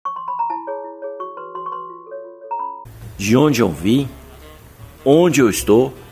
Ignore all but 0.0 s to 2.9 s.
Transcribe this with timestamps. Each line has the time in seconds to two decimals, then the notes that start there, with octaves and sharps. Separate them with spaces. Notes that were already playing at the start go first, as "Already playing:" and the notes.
0.05 C#6
0.16 C6
0.28 B5
0.39 A#5
0.50 E4 A5
0.67 G#4 C#5
0.84 E4
1.02 G#4 C#5
1.20 F#4 C#6
1.37 B4 C6
1.55 F#4 C6
1.66 C#6
1.72 B4 C6
1.89 F4
2.07 A4 C#5
2.24 F4
2.41 A4 C#5
2.51 A#5
2.59 C#4 B5